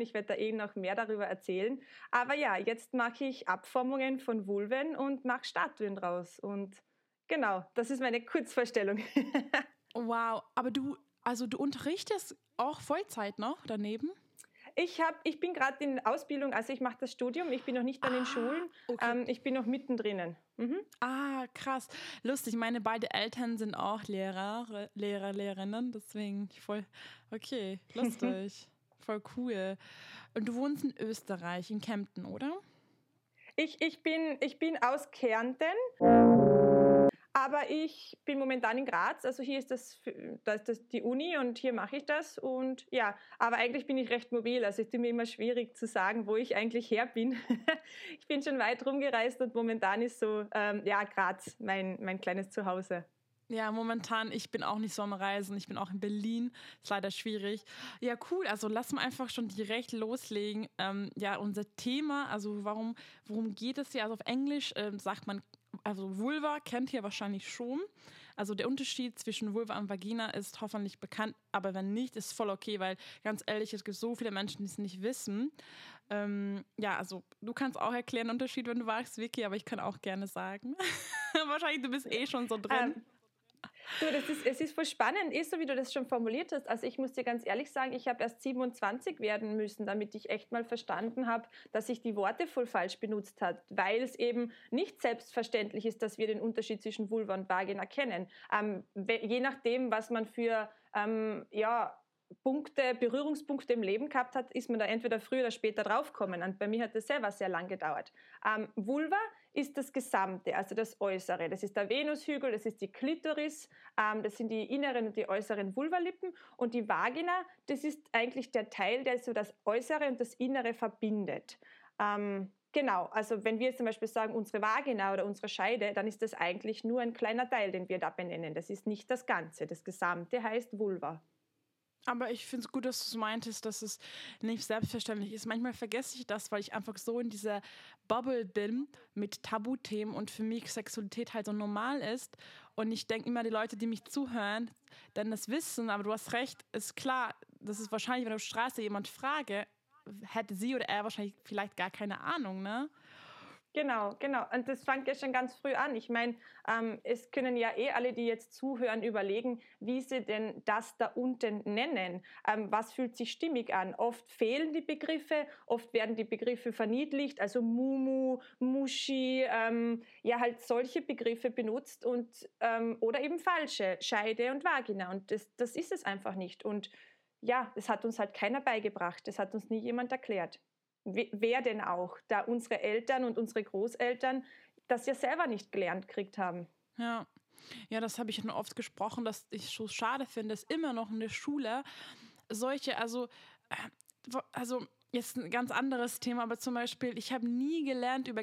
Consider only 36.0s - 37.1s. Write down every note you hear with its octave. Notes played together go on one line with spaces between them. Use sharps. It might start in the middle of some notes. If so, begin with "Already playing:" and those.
Already playing: A#1 A#2 F3
C#2 C#3 G3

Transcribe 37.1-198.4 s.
aber ich bin momentan in Graz, also hier ist das, da ist das die Uni und hier mache ich das. Und ja, aber eigentlich bin ich recht mobil. Also es ist mir immer schwierig zu sagen, wo ich eigentlich her bin. ich bin schon weit rumgereist und momentan ist so, ähm, ja, Graz mein, mein kleines Zuhause. Ja, momentan, ich bin auch nicht so am Reisen. Ich bin auch in Berlin. Ist leider schwierig. Ja, cool. Also lass mal einfach schon direkt loslegen. Ähm, ja, unser Thema, also warum, worum geht es hier? Also auf Englisch ähm, sagt man also Vulva kennt ihr wahrscheinlich schon. Also der Unterschied zwischen Vulva und Vagina ist hoffentlich bekannt, aber wenn nicht, ist voll okay, weil ganz ehrlich, es gibt so viele Menschen, die es nicht wissen. Ähm, ja, also du kannst auch erklären den Unterschied, wenn du magst, Vicky, aber ich kann auch gerne sagen. wahrscheinlich, du bist eh schon so drin. Ähm, Du, das ist, es ist voll spannend, ist so wie du das schon formuliert hast. Also ich muss dir ganz ehrlich sagen, ich habe erst 27 werden müssen, damit ich echt mal verstanden habe, dass ich die Worte voll falsch benutzt habe, weil es eben nicht selbstverständlich ist, dass wir den Unterschied zwischen Vulva und Vagina kennen. Ähm, je nachdem, was man für ähm, ja, Punkte, Berührungspunkte im Leben gehabt hat, ist man da entweder früher oder später draufgekommen. Und bei mir hat das selber sehr lang gedauert. Ähm, Vulva ist das Gesamte, also das Äußere. Das ist der Venushügel, das ist die Klitoris, ähm, das sind die inneren und die äußeren Vulvalippen. Und die Vagina, das ist eigentlich der Teil, der so das Äußere und das Innere verbindet. Ähm, Genau, also wenn wir zum Beispiel sagen, unsere Vagina oder unsere Scheide, dann ist das eigentlich nur ein kleiner Teil, den wir da benennen. Das ist nicht das Ganze. Das Gesamte heißt Vulva. Aber ich finde es gut, dass du es meintest, dass es nicht selbstverständlich ist. Manchmal vergesse ich das, weil ich einfach so in dieser Bubble bin mit Tabuthemen und für mich Sexualität halt so normal ist. Und ich denke immer, die Leute, die mich zuhören, dann das wissen, aber du hast recht, ist klar, das ist wahrscheinlich, wenn du auf der Straße jemand frage, hätte sie oder er wahrscheinlich vielleicht gar keine Ahnung, ne? Genau, genau. Und das fängt ja schon ganz früh an. Ich meine, ähm, es können ja eh alle, die jetzt zuhören, überlegen, wie sie denn das da unten nennen. Ähm, was fühlt sich stimmig an? Oft fehlen die Begriffe, oft werden die Begriffe verniedlicht, also Mumu, Mushi, ähm, ja halt solche Begriffe benutzt und ähm, oder eben falsche, Scheide und Vagina. Und das, das ist es einfach nicht. Und ja, das hat uns halt keiner beigebracht. Das hat uns nie jemand erklärt wer denn auch, da unsere Eltern und unsere Großeltern das ja selber nicht gelernt gekriegt haben. Ja. Ja, das habe ich schon oft gesprochen, dass ich so schade finde, dass immer noch in der Schule solche, also, äh, also jetzt ein ganz anderes Thema, aber zum Beispiel, ich habe nie gelernt über